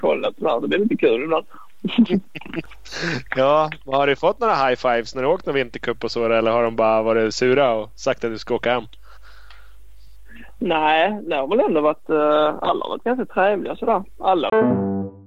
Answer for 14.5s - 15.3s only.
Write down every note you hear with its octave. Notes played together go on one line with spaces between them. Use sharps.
A3
B2
G2